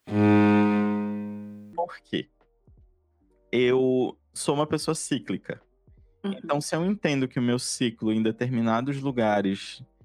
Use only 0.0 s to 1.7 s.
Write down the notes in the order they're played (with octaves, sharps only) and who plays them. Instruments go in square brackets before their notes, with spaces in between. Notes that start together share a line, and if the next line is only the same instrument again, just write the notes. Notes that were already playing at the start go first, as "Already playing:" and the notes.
[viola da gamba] G#2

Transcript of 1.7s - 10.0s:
Por quê? Eu sou uma pessoa cíclica. Uhum. Então, se eu entendo que o meu ciclo em determinados lugares,